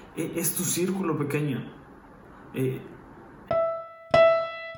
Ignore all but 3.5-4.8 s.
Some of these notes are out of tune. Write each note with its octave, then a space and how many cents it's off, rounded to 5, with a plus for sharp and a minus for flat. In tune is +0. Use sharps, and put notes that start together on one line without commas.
E5 +0
E5 +0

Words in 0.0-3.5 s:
E, es tu círculo pequeño. Eh,